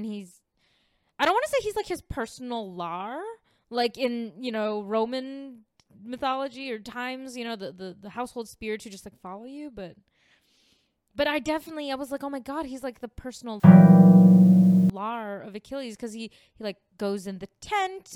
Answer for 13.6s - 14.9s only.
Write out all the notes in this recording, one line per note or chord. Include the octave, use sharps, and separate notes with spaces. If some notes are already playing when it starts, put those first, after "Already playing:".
A#2 D#3 E3 F#3 G3 A#3